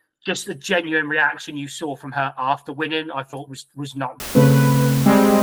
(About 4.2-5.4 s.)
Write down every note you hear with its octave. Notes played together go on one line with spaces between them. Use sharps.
C#3 A3 C4 B4
G3 G#3 C4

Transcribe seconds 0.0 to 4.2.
Just the genuine reaction you saw from her after winning, I thought was was not